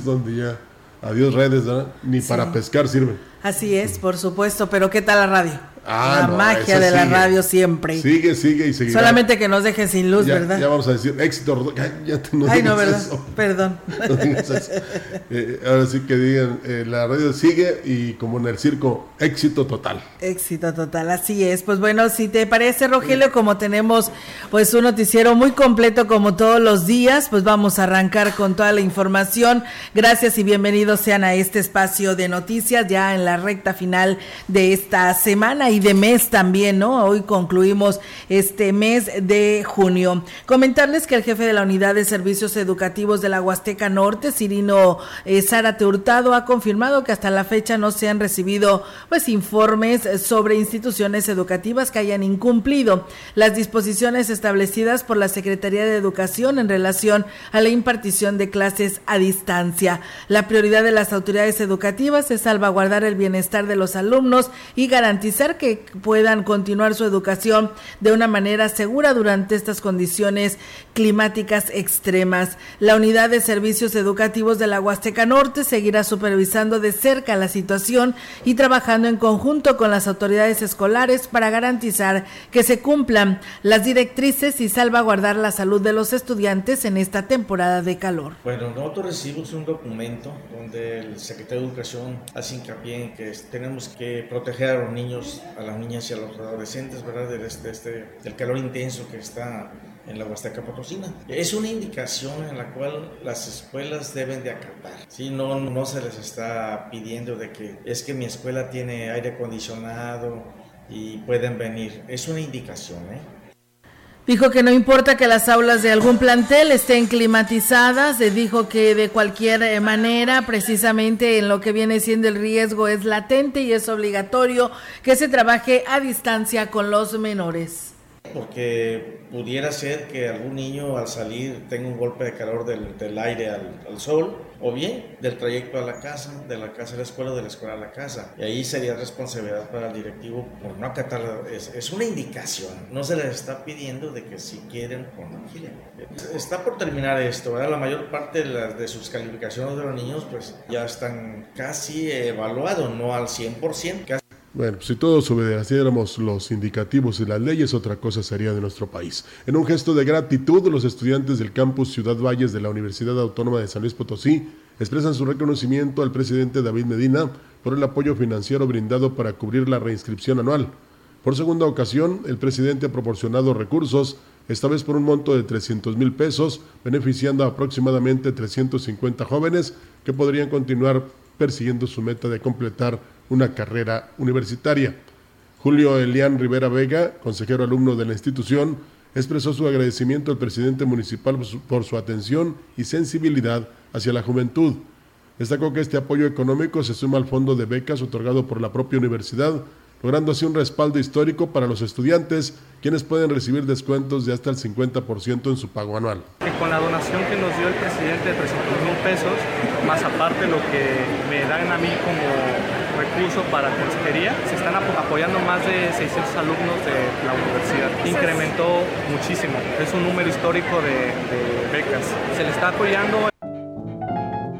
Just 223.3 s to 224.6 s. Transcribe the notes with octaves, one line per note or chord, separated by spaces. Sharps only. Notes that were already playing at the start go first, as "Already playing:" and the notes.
G2 D3 G3 E5
A#1 A2 E3
F#5
B1 A2 F3 A3 C4 F5
G#5
G#5
C3 F3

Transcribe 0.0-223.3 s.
donde ya Adiós redes, ¿verdad? Ni para pescar sirve. Así es, por supuesto, pero ¿qué tal la radio? Ah, la magia de la radio siempre. Sigue, sigue y seguirá. Solamente que nos dejen sin luz, ¿verdad? Ya vamos a decir éxito. Ya, te, no Ay, no, ¿verdad? Perdón. No eso. Eh, ahora sí que digan, eh, la radio sigue y como en el circo, éxito total. Éxito total, así es. Pues bueno, si te parece, Rogelio, como tenemos pues un noticiero muy completo como todos los días, pues vamos a arrancar con toda la información. Gracias y bienvenidos sean a este espacio de noticias ya en la recta final de esta semana de mes también, ¿no? Hoy concluimos este mes de junio. Comentarles que el jefe de la Unidad de Servicios Educativos de la Huasteca Norte, Cirino eh, Zárate Hurtado, ha confirmado que hasta la fecha no se han recibido pues informes sobre instituciones educativas que hayan incumplido las disposiciones establecidas por la Secretaría de Educación en relación a la impartición de clases a distancia. La prioridad de las autoridades educativas es salvaguardar el bienestar de los alumnos y garantizar que puedan continuar su educación de una manera segura durante estas condiciones climáticas extremas. La Unidad de Servicios Educativos de la Huasteca Norte seguirá supervisando de cerca la situación y trabajando en conjunto con las autoridades escolares para garantizar que se cumplan las directrices y salvaguardar la salud de los estudiantes en esta temporada de calor. Bueno, nosotros recibimos un documento donde el secretario de Educación hace hincapié en que tenemos que proteger a los niños a las niñas y a los adolescentes, ¿verdad? Del, este, este, del calor intenso que está en la Huasteca Potosina. Es una indicación en la cual las escuelas deben de acatar. Si no, no se les está pidiendo de que es que mi escuela tiene aire acondicionado y pueden venir. Es una indicación, ¿eh? Dijo que no importa que las aulas de algún plantel estén climatizadas, dijo que de cualquier eh, manera, precisamente en lo que viene siendo el riesgo es latente y es obligatorio que se trabaje a distancia con los menores. Porque pudiera ser que algún niño al salir tenga un golpe de calor del, del aire al, al, sol, o bien del trayecto a la casa, de la casa a la escuela, de la escuela a la casa. Y ahí sería responsabilidad para el directivo por no acatar. Es, es una indicación, no se les está pidiendo de que si quieren o no quieren. Está por terminar esto, ¿verdad? La mayor parte de, de sus calificaciones de los niños pues ya están casi evaluados, no al 100%. Casi bueno, si todos obedeciéramos los indicativos y las leyes, otra cosa sería de nuestro país. En un gesto de gratitud, los estudiantes del campus Ciudad Valles de la Universidad Autónoma de San Luis Potosí expresan su reconocimiento al presidente David Medina por el apoyo financiero brindado para cubrir la reinscripción anual. Por segunda ocasión, el presidente ha proporcionado recursos, esta vez por un monto de 300 mil pesos, beneficiando a aproximadamente 350 jóvenes que podrían continuar persiguiendo su meta de completar una carrera universitaria. Julio Elián Rivera Vega, consejero alumno de la institución, expresó su agradecimiento al presidente municipal por su atención y sensibilidad hacia la juventud. Destacó que este apoyo económico se suma al fondo de becas otorgado por la propia universidad, logrando así un respaldo histórico para los estudiantes, quienes pueden recibir descuentos de hasta el 50% en su pago anual. Con la donación que nos dio el presidente de 300 mil pesos, más aparte lo que me dan a mí como recurso para consejería. Se están apoyando más de 600 alumnos de la universidad. Incrementó muchísimo. Es un número histórico de, de becas. Se le está apoyando